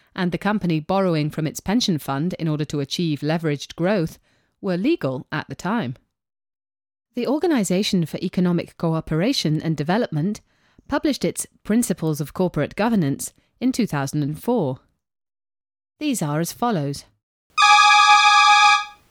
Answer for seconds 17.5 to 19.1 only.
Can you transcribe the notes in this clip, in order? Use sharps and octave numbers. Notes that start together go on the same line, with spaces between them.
G#5 D6 D#6